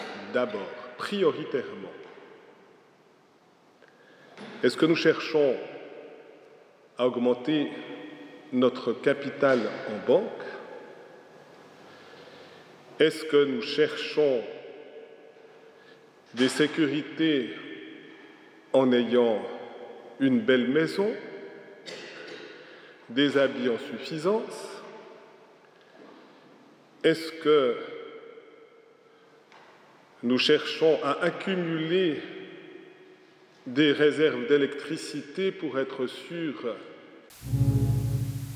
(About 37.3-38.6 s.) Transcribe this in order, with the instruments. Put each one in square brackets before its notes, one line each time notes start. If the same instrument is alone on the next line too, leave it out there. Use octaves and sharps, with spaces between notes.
[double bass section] B1 A2 C#3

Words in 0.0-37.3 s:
d'abord, prioritairement? Est-ce que nous cherchons à augmenter notre capital en banque? Est-ce que nous cherchons des sécurités en ayant une belle maison, des habits en suffisance. Est-ce que nous cherchons à accumuler des réserves d'électricité pour être sûrs